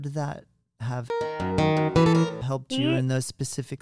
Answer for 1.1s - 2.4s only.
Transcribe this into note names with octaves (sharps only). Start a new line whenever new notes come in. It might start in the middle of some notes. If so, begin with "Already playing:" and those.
Already playing: A#4
D#3
F#2
D#3
F#2
E3 B4
A4
A2 A#4